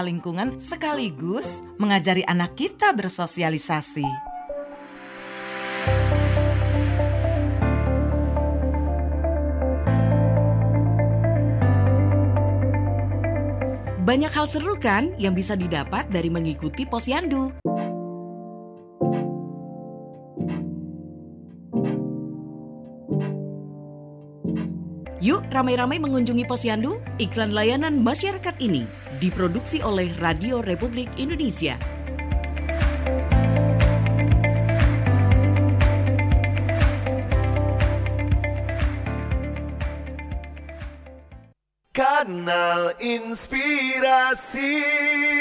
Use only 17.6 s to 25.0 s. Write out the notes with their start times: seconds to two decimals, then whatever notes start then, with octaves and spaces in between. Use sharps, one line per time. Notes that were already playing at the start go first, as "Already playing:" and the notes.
17.65 F3 A3 D4 F4
19.01 D3 F3 A3 C4 F4
20.37 F2 D#3 A#3 D4 F4
21.73 C3 D#3 G3 A#3
23.08 D3 G3 D4
24.44 F2 D#3 A3 D#4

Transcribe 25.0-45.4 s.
Yuk ramai-ramai mengunjungi posyandu. Iklan layanan masyarakat ini diproduksi oleh Radio Republik Indonesia. Kanal Inspirasi